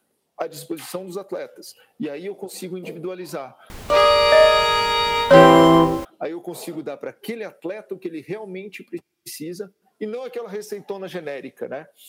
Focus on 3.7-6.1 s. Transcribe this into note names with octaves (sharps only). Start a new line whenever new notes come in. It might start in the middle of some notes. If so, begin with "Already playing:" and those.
G#4 A#4 D5
D#5
E3 C4 G4 C#5 C6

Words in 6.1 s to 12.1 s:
Aí eu consigo dar para aquele atleta o que ele realmente precisa e não aquela receitona genérica, né?